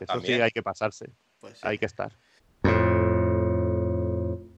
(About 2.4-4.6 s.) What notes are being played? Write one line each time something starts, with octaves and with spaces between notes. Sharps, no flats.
F2 A2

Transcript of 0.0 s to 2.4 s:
Eso También. sí hay que pasarse. Pues sí. Hay que estar.